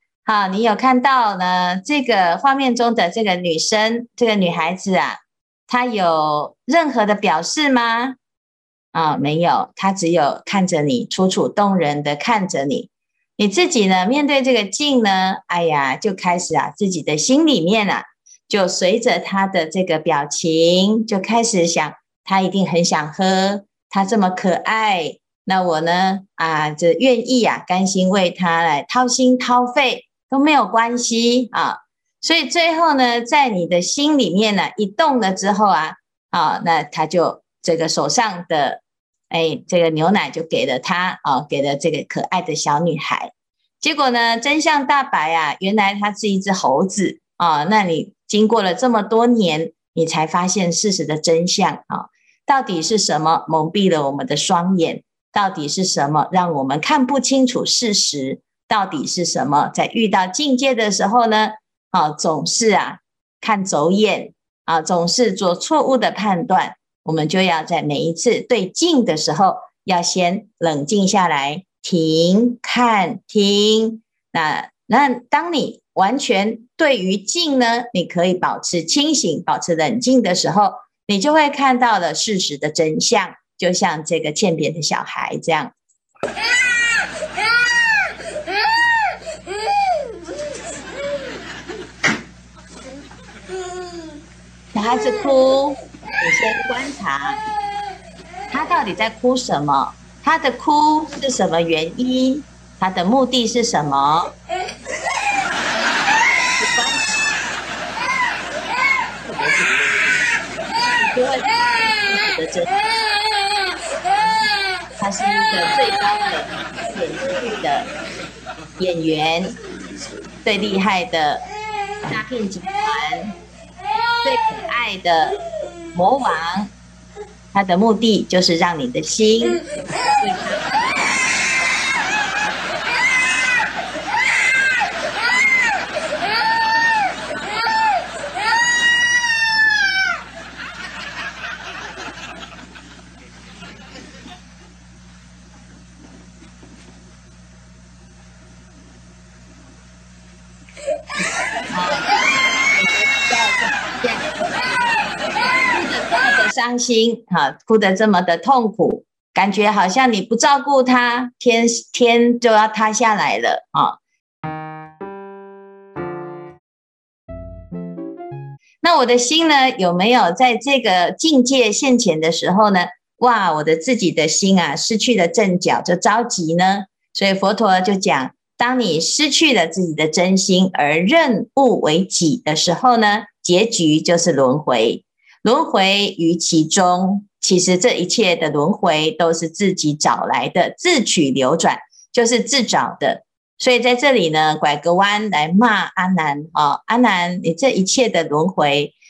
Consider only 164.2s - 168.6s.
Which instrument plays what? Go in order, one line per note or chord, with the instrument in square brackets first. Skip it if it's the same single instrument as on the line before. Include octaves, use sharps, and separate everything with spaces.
[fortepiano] D#3
G3
D3 F3
[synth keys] G#1 F2 E5
F3 C4 A4 E5
C#4 E4 G4 C#5
F4 F5
C#3 G#5